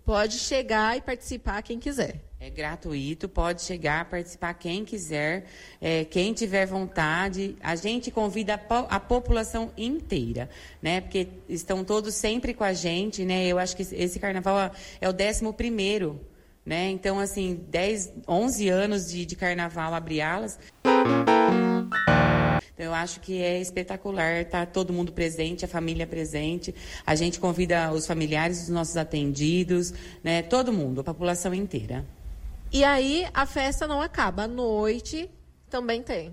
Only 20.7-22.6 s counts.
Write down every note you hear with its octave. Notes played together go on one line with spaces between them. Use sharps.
C4 G#4 A4 B4 G5 A#5
A#2 C#4
A#3 E4 A4 B4 G5 A#5
F#3 A#3
E6 F#6 A6 A#6
A#1 D#2 D5 F#6